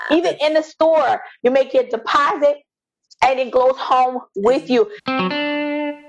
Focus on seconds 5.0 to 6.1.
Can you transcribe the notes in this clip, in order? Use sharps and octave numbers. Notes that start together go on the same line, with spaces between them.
C4
F#3
D4